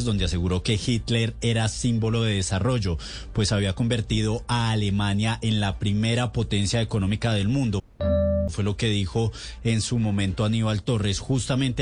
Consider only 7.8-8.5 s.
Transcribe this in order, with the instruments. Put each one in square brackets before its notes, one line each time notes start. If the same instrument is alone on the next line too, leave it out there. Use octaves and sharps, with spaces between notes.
[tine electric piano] E2 D3 G3 B3 D5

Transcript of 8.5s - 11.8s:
fue lo que dijo en su momento Aníbal Torres. Justamente